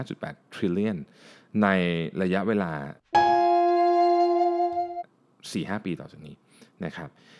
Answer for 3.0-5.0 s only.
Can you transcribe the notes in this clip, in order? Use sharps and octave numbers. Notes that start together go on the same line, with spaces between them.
F4 F5 G#5